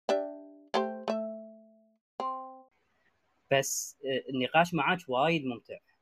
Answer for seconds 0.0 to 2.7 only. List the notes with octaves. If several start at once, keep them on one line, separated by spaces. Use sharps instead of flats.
D4 G4 E5
A3 G4 C5
A3 E5
C4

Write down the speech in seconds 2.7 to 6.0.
بس آه، النقاش معاك وايد ممتع.